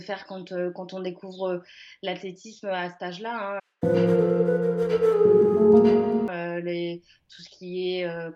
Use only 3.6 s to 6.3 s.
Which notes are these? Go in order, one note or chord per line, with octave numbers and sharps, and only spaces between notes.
F3 B4
A#4
A#4
A4
A#4
B4
A#4
A#4
A4
A4
G#4
F#3
G#3
A3
A#3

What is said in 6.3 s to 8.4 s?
hein, les, tout ce qui est